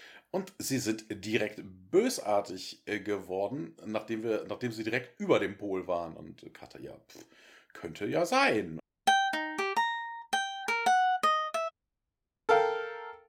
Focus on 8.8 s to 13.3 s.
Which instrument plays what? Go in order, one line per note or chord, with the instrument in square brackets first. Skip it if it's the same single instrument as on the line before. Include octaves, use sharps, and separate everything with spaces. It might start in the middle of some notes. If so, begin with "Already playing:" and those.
[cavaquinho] G5
D#4
G4
A#5
G5
A#4
F#5
D#5
E5
[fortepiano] A4 A#4 F5 G5